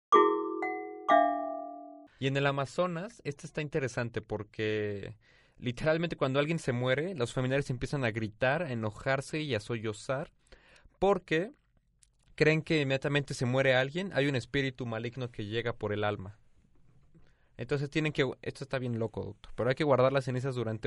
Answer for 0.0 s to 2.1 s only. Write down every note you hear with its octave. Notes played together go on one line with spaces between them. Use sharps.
E4 F#4 G#4 A#4 D6
F#5
D4 E5 F5 G5 D6